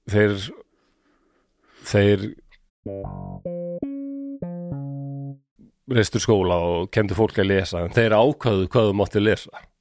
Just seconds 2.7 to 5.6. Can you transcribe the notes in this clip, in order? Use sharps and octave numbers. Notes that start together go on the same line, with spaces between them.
G2
F#1
F3
C#4
F3
C#3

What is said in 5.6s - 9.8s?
reistur skóla og kendu fólk að lesa en þeir ákvaðu hvað þú mátti lesa.